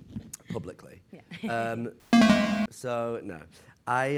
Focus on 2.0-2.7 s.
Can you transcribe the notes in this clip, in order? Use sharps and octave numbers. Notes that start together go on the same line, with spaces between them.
A#3
A3
G#3